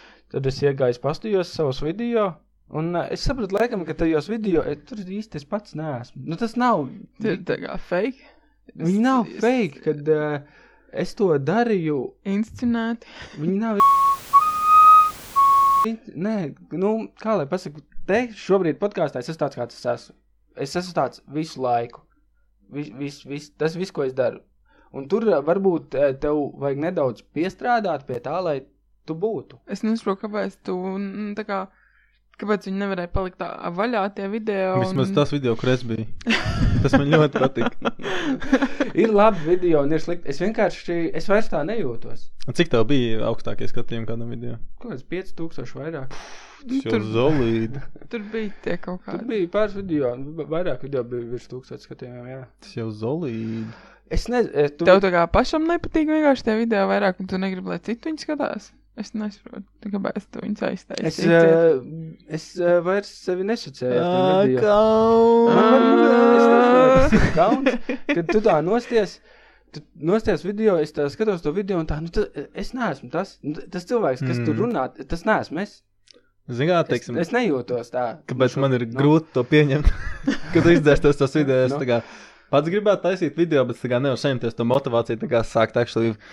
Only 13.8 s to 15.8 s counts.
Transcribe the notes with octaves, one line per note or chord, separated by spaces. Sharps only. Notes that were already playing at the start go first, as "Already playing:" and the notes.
Already playing: C#6
C#6
D#6
C#6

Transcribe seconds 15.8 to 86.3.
in- Nē, nu, kā lai pasaku, te šobrīd podkāstā es esmu tāds, kāds es esmu. Es esmu tāds visu laiku. Vis, vis, vis, tas viss, ko es daru. Un tur eh, varbūt eh, tev vajag nedaudz piestrādāt pie tā, lai tu būtu. Es nesaprotu, kāpēc tu tā kā. Kāpēc viņi nevarēja palikt tā vaļā tie video? Vismaz tas video, kur es biju. Tas man ļoti patīk. ir labi video un ir slikti. Es vienkārši, es vairs tā nejūtos. Un Cik tev bija augstākie skatījumi kādam video? Kaut kāds 5000 vairāk. Jau tur- zolīdi. Tur bija tie kaut Tur kādi. bija pāris video, va- vairāk video bija virs 1000 skatījumiem. Jā. Tas jau zolīdi. Es nezinu, tu... Tev tā kā pašam nepatīk vienkārši tie video vairāk, un tu negribi, lai citi viņu skatās. Es nesaprotu, kāpēc tu viņus aiztaisīji. Es, uh, es uh, vairs sevi nesacēju. Man, man, man, es tas kauns, kad tu tā nosties. Tu nosties video, es tā skatos to video, un tā, nu, ta, es neesmu tas. Nu, Tas cilvēks, kas mm. tur runā, tas neesmu es. Zini, kā Es, teiksim, es nejūtos tā. kāpēc Šo- man ir nu, grūti to pieņemt, kad tu izdzēstos tos video. Es Nu. tā kā pats gribētu taisīt video, bet tā kā nevaru saņemties to motivāciju, tā kā sākt actually,